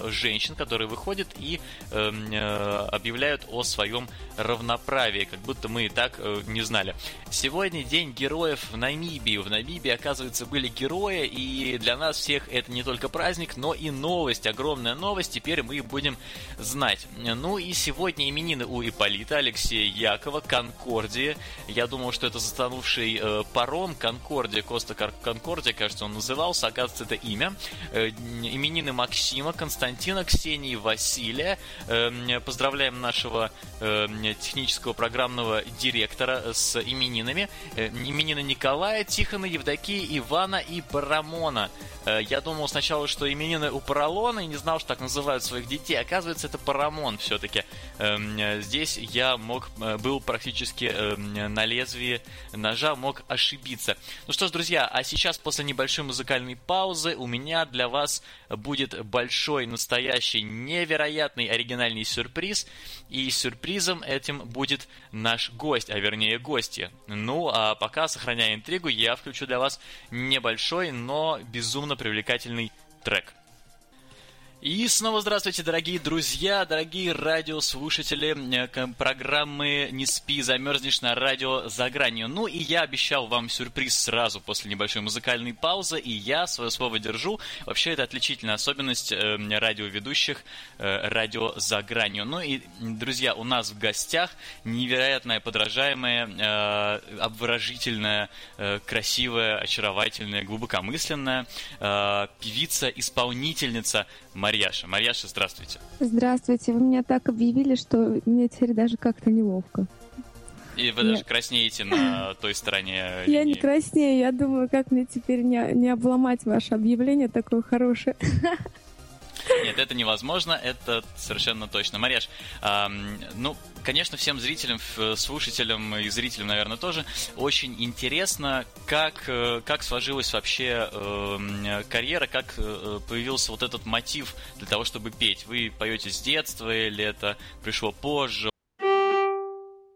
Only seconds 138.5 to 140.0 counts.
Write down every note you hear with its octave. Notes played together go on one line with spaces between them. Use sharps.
G4